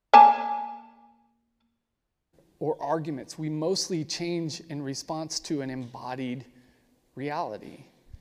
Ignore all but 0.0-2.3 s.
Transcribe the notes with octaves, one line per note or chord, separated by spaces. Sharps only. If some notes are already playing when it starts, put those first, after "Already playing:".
A#3 G#5 A5